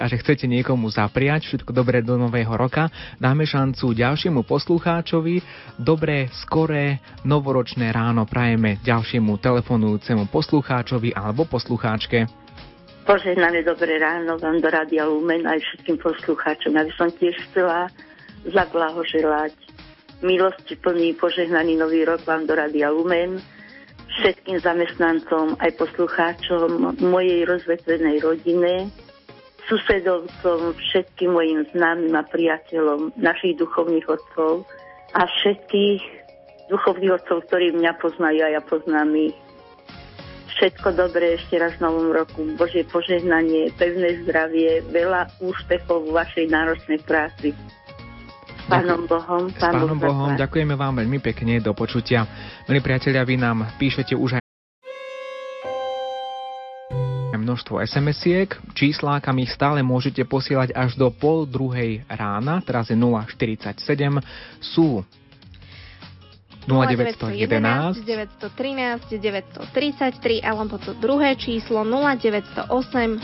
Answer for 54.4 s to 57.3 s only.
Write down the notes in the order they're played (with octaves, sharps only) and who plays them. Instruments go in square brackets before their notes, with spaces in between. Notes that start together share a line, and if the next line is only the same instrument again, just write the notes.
[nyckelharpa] C5 C#5
[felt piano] C5 [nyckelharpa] G5
[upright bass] C3 D#4 [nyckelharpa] B4